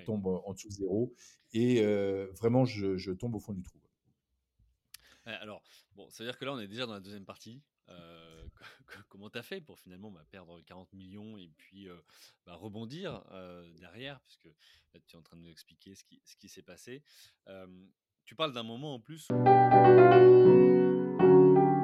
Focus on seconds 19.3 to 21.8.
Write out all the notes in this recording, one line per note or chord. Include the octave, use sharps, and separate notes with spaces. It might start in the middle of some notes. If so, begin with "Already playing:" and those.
Already playing: B2 G3 B3 D4
G4
B2 G3 B3 D4 G4
F#4
F4
F#4
C#3 F#3 B3
D3 F#3 A#3 C#4 F#4
G4